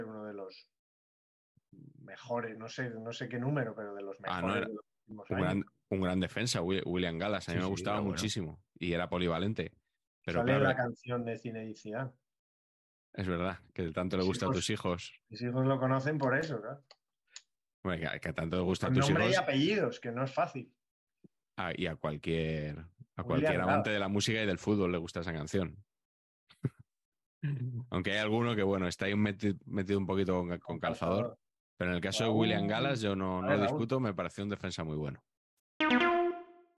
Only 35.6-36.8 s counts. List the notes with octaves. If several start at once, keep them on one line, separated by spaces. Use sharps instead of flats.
D#4
B3
F4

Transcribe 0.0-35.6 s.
uno de los mejores, no sé, no sé qué número, pero de los Ah, mejores no, era de los últimos Un años. gran, un gran defensa, Wi- William Gallas. A mí Sí, me sí, gustaba bueno. muchísimo y era polivalente. Pero Sale claro, la canción de Cine es verdad que tanto le gusta a tus hijos. Mis hijos lo conocen por eso, claro. Bueno, que, que tanto le gusta a tus nombre y hijos apellidos, que no es fácil. a- y a cualquier, a William cualquier amante Gallas. de la música y del fútbol le gusta esa canción. Aunque hay alguno que, bueno, está ahí meti- metido un poquito con, con calzador. Pero en el caso de. William Gallas, yo no, no lo discuto, me pareció un defensa muy bueno,